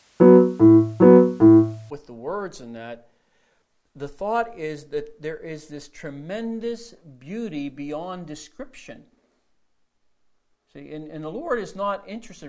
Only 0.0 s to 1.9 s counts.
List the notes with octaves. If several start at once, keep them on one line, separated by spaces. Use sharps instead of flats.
F#3 B3
A2
F#3 B3
A2